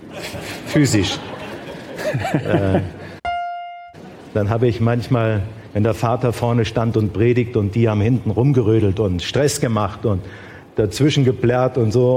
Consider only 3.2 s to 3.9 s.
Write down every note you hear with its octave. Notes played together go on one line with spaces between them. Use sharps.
F5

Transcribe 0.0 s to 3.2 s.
physisch. äh,